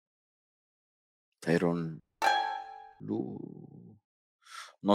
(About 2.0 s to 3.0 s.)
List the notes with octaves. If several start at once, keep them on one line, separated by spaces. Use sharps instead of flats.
A4 G5 G#5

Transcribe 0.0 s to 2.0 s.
Tyronn